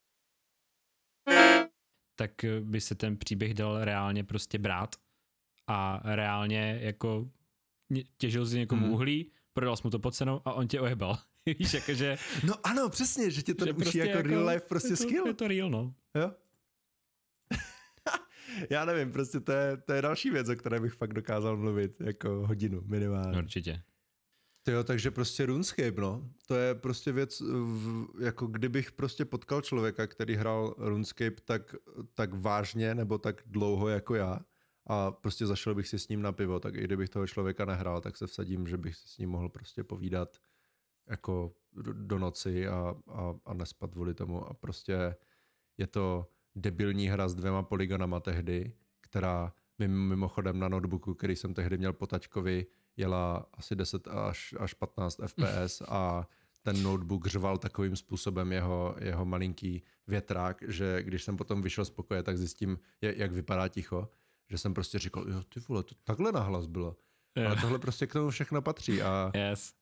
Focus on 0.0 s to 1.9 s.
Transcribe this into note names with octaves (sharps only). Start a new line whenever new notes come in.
F3 A#3 C#4 E4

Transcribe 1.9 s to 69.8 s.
tak by se ten příběh dal reálně prostě brát a reálně jako těžil si někomu hmm. uhlí, prodal jsi mu to pod cenou a on tě ojebal. Víš, jakože... No ano, přesně, že tě to že učí prostě jako, jako real life prostě je to, skill. Je to real, no. Jo? Já nevím, prostě to je, to je další věc, o které bych fakt dokázal mluvit, jako hodinu minimálně. Určitě. To jo, takže prostě RuneScape, no. To je prostě věc, v, jako kdybych prostě potkal člověka, který hrál RuneScape tak, tak vážně nebo tak dlouho jako já a prostě zašel bych si s ním na pivo, tak i kdybych toho člověka nehrál, tak se vsadím, že bych si s ním mohl prostě povídat jako do, do noci a, a, a nespat kvůli tomu a prostě je to debilní hra s dvěma polygonama tehdy, která mimochodem na notebooku, který jsem tehdy měl po taťkovi, jela asi 10 až, až 15 fps a ten notebook řval takovým způsobem jeho, jeho malinký větrák, že když jsem potom vyšel z pokoje, tak zjistím, jak vypadá ticho, že jsem prostě říkal, jo ty vole, to takhle nahlas bylo. Yeah. Ale tohle prostě k tomu všechno patří a, yes.